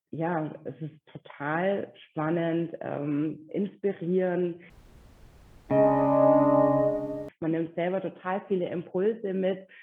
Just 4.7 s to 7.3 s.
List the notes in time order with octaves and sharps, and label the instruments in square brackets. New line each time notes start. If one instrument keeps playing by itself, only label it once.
[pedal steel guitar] C#3 [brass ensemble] G#3 D4 [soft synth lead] D#5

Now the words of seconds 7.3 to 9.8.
Man nimmt selber total viele Impulse mit